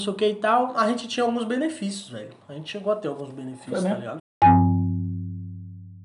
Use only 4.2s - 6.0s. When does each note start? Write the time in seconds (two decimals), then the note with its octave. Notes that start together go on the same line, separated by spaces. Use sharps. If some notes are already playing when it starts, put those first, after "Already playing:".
4.42 G2 F3 C4 G#5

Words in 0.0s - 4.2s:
sei o que e tal, a gente tinha alguns benefícios, velho. A gente chegou a ter alguns benefícios, Foi tá ligado?